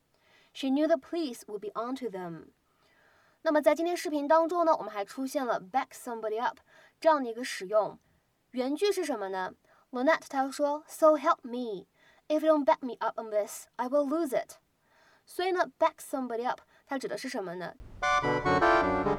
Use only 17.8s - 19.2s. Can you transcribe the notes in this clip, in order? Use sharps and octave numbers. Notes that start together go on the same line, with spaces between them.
D5 F#5 C6 D6
B2 D3 B5
F#2 D3 F#4 C#6
E4 F4 A4 D5 G5
F#2 D4
D3 G3 G#3